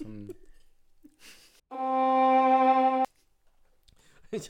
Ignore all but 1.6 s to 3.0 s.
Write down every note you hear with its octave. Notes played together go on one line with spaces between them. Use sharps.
C4